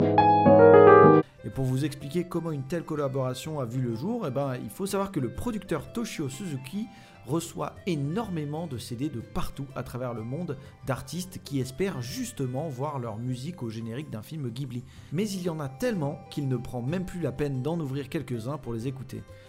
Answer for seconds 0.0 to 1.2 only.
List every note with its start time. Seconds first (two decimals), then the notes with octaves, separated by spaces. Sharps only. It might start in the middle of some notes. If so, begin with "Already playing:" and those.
Already playing: G#2 E3 G#3 B3
0.18 G#5
0.45 G#2 E3 G#3 B3 C#5
0.59 A#4
0.74 G#4
0.87 G4
1.02 D#3 G#3 B3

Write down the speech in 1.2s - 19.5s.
Et pour vous expliquer comment une telle collaboration a vu le jour, eh ben, il faut savoir que le producteur Toshio Suzuki reçoit énormément de CD de partout à travers le monde d'artistes qui espèrent justement voir leur musique au générique d'un film Ghibli. Mais il y en a tellement qu'il ne prend même plus la peine d'en ouvrir quelques-uns pour les écouter.